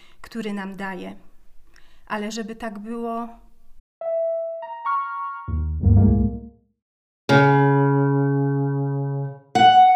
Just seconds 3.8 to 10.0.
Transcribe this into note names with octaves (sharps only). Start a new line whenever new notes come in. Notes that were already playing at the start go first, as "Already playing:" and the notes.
E5
A#5
A#5 C#6 F6
D#2
G1 D2 G2 G3 A#3
C2 A2 G#3 A#3
C#3
F#5